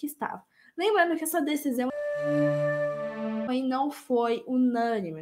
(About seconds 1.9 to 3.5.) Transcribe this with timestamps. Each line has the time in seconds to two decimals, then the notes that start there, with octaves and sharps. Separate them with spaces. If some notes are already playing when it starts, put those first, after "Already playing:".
Already playing: D5
2.13 D3
2.89 A3